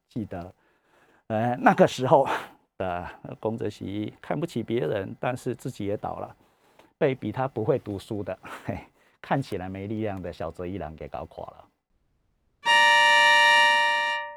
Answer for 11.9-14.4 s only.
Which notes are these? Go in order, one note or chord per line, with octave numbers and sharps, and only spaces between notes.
D5 A#5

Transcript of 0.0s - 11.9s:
记得，呃，那个时候的宫泽喜看不起别人，但是自己也倒了，被比他不会读书的、嘿，看起来没力量的小泽一郎给搞垮了。